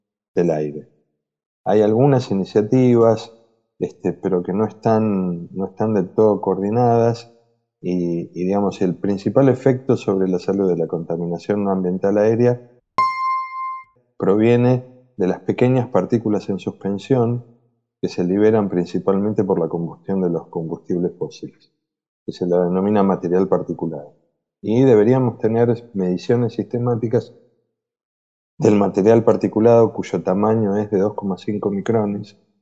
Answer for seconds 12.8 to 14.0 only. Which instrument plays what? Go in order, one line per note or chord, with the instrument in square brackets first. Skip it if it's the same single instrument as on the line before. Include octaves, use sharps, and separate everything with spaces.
[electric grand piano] C6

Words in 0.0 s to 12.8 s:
del aire. Hay algunas iniciativas, este, pero que no están, no están del todo coordinadas y, digamos, el principal efecto sobre la salud de la contaminación ambiental aérea